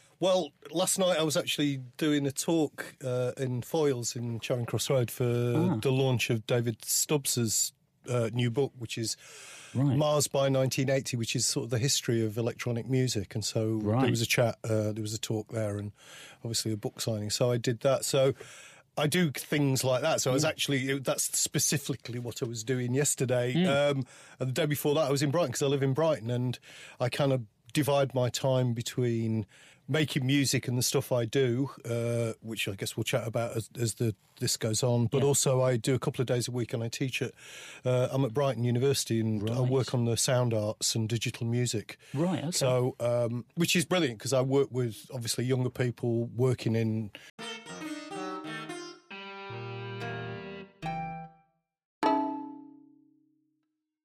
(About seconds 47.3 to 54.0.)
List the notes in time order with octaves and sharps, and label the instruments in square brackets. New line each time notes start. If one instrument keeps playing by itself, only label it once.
[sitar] A3 A4 A#4
F2 A#4
D4 D#4
F#3 G4
D#3 A3
F4
[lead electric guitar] G3
[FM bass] A#2
[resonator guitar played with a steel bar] E2 A#3
[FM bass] F#1 [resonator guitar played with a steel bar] E3 G5
[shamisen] C#3 E4 [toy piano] D#4